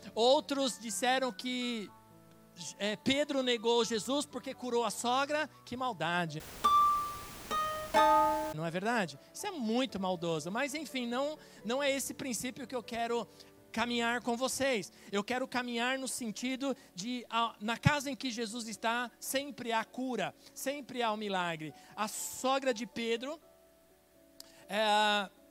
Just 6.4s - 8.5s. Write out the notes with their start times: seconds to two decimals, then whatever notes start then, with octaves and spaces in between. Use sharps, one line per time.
6.64 D6
7.51 D#5
7.94 D#4 A5 D#6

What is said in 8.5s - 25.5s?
não é verdade? Isso é muito maldoso. Mas enfim, não, não é esse princípio que eu quero caminhar com vocês. Eu quero caminhar no sentido de, na casa em que Jesus está, sempre há cura, sempre há um milagre. A sogra de Pedro, é,